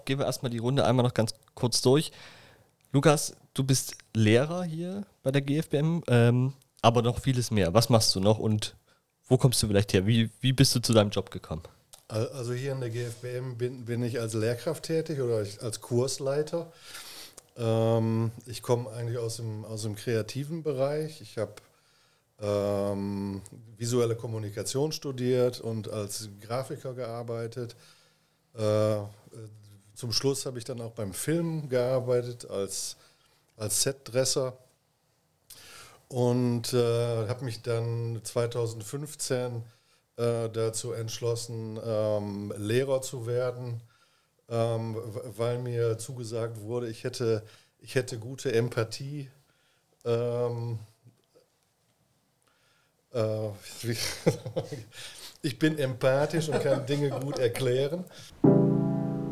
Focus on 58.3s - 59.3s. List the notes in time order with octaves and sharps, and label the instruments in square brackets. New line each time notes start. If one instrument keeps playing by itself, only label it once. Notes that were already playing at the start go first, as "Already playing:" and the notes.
[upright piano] C#3 E3 G3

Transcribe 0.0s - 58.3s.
Gehen wir erstmal die Runde einmal noch ganz kurz durch. Lukas, du bist Lehrer hier bei der GFBM, ähm, aber noch vieles mehr. Was machst du noch und wo kommst du vielleicht her? Wie, wie bist du zu deinem Job gekommen? Also hier in der GFBM bin, bin ich als Lehrkraft tätig oder als Kursleiter. Ähm, ich komme eigentlich aus dem, aus dem kreativen Bereich. Ich habe ähm, visuelle Kommunikation studiert und als Grafiker gearbeitet. Äh, zum Schluss habe ich dann auch beim Film gearbeitet als, als Setdresser und äh, habe mich dann 2015 äh, dazu entschlossen, ähm, Lehrer zu werden, ähm, weil mir zugesagt wurde, ich hätte, ich hätte gute Empathie. Ähm, äh, ich bin empathisch und kann Dinge gut erklären.